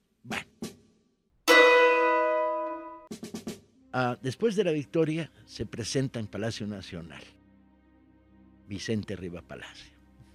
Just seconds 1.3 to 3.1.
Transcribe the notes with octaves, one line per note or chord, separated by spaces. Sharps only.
E4 B4 C#5 D#5